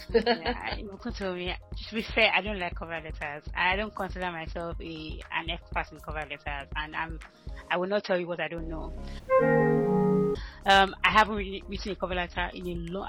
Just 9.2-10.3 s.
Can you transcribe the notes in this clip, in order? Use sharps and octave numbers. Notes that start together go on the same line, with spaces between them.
C5
D#3 A#3 C#4 A#4
G#4
D#3 F#3 C#4